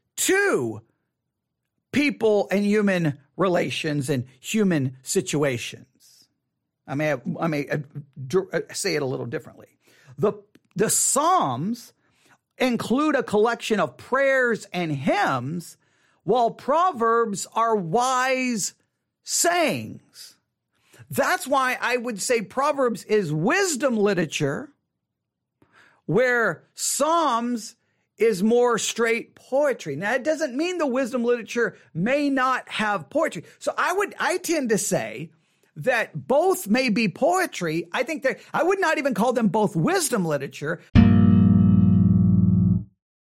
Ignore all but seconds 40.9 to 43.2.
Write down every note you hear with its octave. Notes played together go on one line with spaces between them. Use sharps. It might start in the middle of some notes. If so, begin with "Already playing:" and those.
A#1 G2 A#3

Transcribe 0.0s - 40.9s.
to people and human relations and human situations. I may, I may uh, uh, say it a little differently. The the Psalms include a collection of prayers and hymns, while Proverbs are wise sayings. That's why I would say Proverbs is wisdom literature, where Psalms is more straight poetry. Now, it doesn't mean the wisdom literature may not have poetry. So I would, I tend to say that both may be poetry. I think that I would not even call them both wisdom literature.